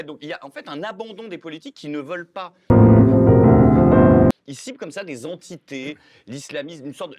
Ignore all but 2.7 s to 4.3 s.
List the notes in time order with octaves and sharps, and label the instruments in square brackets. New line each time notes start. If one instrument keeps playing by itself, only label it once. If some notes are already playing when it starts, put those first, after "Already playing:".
Already playing: [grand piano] A1 E2 F3 A#3 A#4
A2
C3
F3
E1 A#4
D2
C3
F3
G1 C5